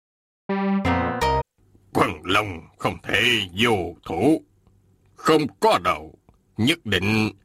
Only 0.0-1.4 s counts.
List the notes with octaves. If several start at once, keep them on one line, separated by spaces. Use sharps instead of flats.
G3
F2 A#2 B3 C4
C2 A#4 D#5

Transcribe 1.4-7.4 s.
Quần long không thể vô thủ, không có đầu, nhất định